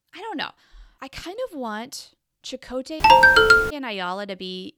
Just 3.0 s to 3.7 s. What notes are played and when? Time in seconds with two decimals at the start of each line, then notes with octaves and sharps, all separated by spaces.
3.04 A5
3.10 C5 A#5
3.23 G6
3.36 A4 F6
3.50 F6